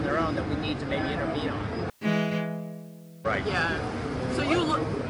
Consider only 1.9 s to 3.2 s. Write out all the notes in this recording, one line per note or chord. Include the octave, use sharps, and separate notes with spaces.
E3 G#3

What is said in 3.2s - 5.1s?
Right. Yeah. So you look,